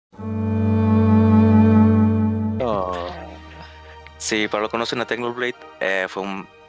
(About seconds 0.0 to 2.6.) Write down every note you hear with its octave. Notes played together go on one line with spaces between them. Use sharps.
G2 A3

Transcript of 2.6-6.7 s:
Ah, Sí, para lo que conocen a Technoblade, eh, fue un,